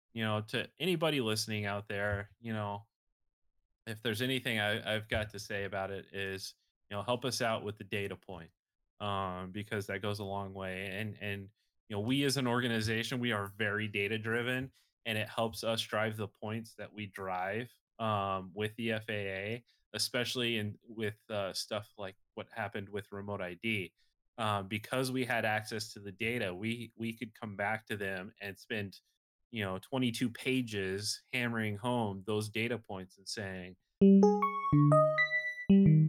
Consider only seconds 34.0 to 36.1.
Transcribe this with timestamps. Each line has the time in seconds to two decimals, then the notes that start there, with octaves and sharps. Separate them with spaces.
34.01 G3
34.23 G#4
34.42 C#6
34.73 D3
34.92 D#5
35.18 B6
35.70 G3
35.86 D#3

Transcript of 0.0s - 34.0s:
you know to anybody listening out there you know if there's anything I, i've got to say about it is you know help us out with the data point um, because that goes a long way. And and you know, we as an organization, we are very data driven, and it helps us drive the points that we drive um, with the FAA, especially in with uh, stuff like what happened with remote ID. Um, because we had access to the data, we we could come back to them and spend you know 22 pages hammering home those data points and saying